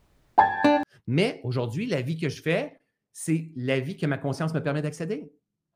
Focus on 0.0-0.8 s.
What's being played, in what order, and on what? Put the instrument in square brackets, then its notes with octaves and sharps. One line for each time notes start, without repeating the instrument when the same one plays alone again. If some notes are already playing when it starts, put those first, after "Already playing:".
[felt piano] G5 A5 G#6
[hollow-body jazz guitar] D4